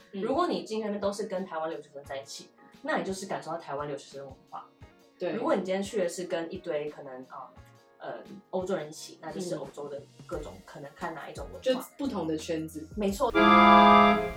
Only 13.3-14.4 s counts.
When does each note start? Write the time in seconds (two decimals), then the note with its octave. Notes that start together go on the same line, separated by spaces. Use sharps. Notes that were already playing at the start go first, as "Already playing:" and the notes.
13.35 G#2 F3 E4 G#4 F5 D6